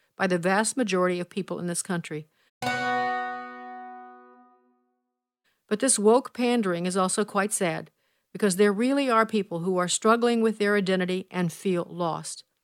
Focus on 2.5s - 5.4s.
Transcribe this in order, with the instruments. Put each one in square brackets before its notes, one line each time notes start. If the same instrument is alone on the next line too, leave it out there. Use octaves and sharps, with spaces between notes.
[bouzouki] B3 F#4